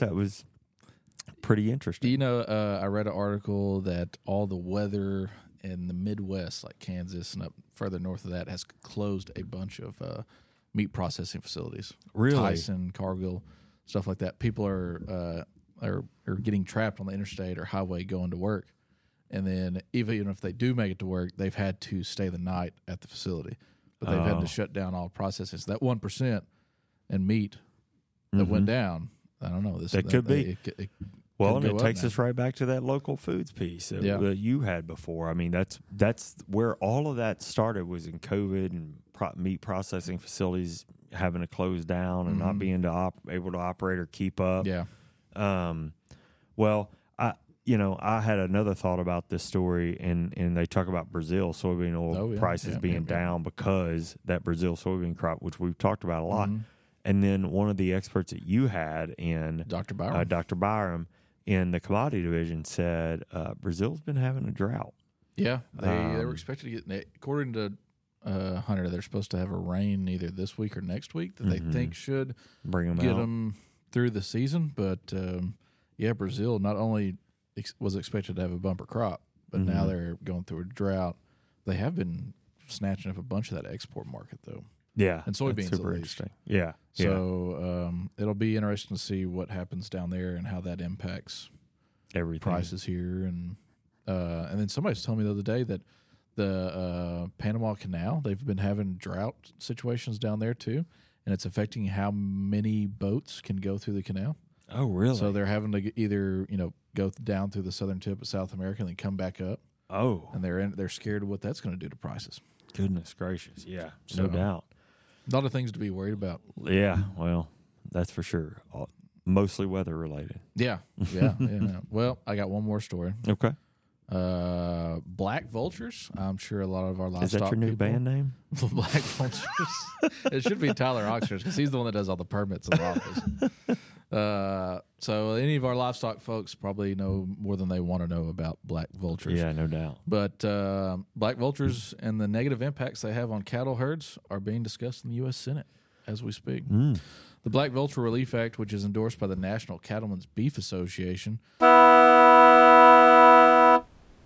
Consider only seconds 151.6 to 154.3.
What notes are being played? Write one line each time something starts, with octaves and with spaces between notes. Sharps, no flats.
B3 E4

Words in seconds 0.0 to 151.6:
that was pretty interesting. you know? Uh, I read an article that all the weather in the Midwest, like Kansas and up further north of that, has closed a bunch of uh, meat processing facilities. Really? Tyson, Cargill, stuff like that. People are uh, are are getting trapped on the interstate or highway going to work, and then even if they do make it to work, they've had to stay the night at the facility, but they've had Oh. to shut down all processing. So that one percent in meat that went down. I don't know. This Mm-hmm. That could be. It, it, it Well, and it takes now. us right back to that local foods piece that, Yeah. that you had before. I mean, that's that's where all of that started was in COVID and pro- meat processing facilities having to close down and not being to op- able to operate or keep up. Yeah. Um, well, I you know I had another thought about this story, and and they talk about Brazil soybean oil Oh, yeah. prices Yeah, being down because that Brazil soybean crop, which we've talked about a lot, Mm-hmm. and then one of the experts that you had in Dr. Byram. uh, Dr. Byram in the commodity division said uh, Brazil's been having a drought. Yeah, they they Um, were expected to get according to uh, Hunter. They're supposed to have a rain either this week or next week that they think should Bring them get out. them through the season. But um, yeah, Brazil not only ex- was expected to have a bumper crop, but Mm-hmm. now they're going through a drought. They have been snatching up a bunch of that export market though. Yeah, and soybeans super least. interesting. Yeah, yeah, So um, it'll be interesting to see what happens down there and how that impacts everything. prices here and uh, and then somebody was telling me the other day that the uh, Panama Canal they've been having drought situations down there too, and it's affecting how many boats can go through the canal. Oh, really? So they're having to either you know go down through the southern tip of South America and then come back up, oh, and they're in, they're scared of what that's going to do to prices. goodness gracious! Yeah, So- no doubt. A lot of things to be worried about. Yeah, well, that's for sure. All- Mostly weather related. Yeah, yeah, yeah. Well, I got one more story. Okay, Uh, Black Vultures. I'm sure a lot of our livestock is that your new people- band name? Black Vultures. it should be Tyler Oxford because he's the one that does all the permits in the office. Uh, so any of our livestock folks probably know more than they want to know about black vultures. Yeah, no doubt. But uh, black vultures and the negative impacts they have on cattle herds are being discussed in the U.S. Senate as we speak. The Black Vulture Relief Act, which is endorsed by the National Cattlemen's Beef Association,